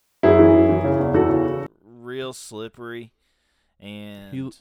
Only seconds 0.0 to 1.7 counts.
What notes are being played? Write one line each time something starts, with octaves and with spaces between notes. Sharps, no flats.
F#2 E4 G#4
E3
F#2
E3
C#3
E2
E3 F#4 A4
C#3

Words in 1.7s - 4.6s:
real slippery and He